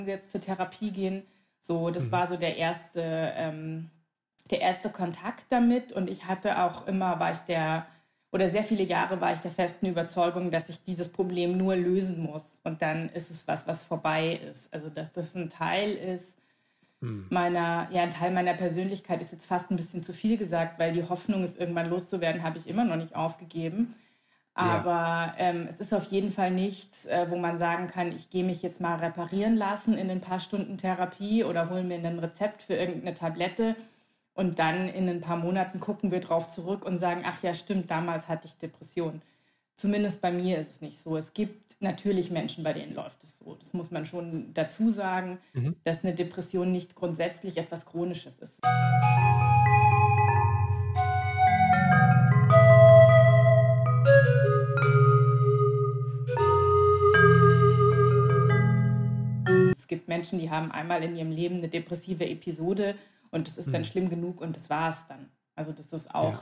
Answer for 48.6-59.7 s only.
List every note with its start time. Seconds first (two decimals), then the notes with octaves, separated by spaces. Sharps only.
48.63 B2 E3 F#5
48.83 C#3
49.02 B2 G#5
49.17 F#2
49.22 G#2
49.41 B2
49.66 G#2
49.92 G#2
50.18 G#2
50.28 F#2
50.36 G#2
50.95 G#2 F#5
51.21 G#2
51.47 E3 G#3
51.73 C#3 F#3
51.92 B2 E3
52.11 C#3
52.31 G#2
52.44 G#2
52.50 B2 E5
52.70 G#2
52.89 G#2
53.00 G#2
53.09 B2
53.28 G#2
53.47 G#2
53.86 B2
54.05 C#3 C#5
54.24 B4
54.43 G#4
54.77 C#3
54.82 B2 G#4
56.28 B4
56.37 F#2 G#4
57.14 B2 E3
57.92 B2 E3
58.11 C#3
58.30 B2 E3
58.50 E3 G#3
59.46 C#3 F#3 F#4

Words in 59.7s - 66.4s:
Es gibt Menschen, die haben einmal in ihrem Leben eine depressive Episode und das ist mhm. dann schlimm genug und das war es dann. Also das ist auch ja.